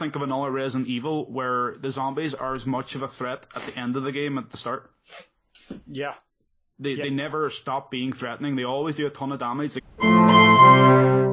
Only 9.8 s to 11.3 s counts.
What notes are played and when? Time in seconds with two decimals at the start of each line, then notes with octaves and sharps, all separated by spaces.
10.01 A2 F3 A3 C6
10.30 C6
10.58 C3 G3